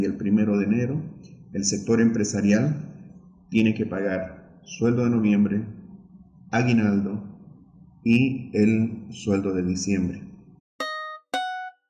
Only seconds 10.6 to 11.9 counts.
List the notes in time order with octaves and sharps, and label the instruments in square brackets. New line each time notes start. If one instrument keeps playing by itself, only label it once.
[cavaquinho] D#5
F#5